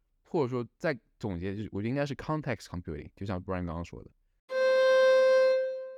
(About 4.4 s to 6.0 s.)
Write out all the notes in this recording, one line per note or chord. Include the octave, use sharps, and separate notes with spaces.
C5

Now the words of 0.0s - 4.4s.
或者说再总结就是我觉得应该是 context computing，就像 Brian 刚刚说的，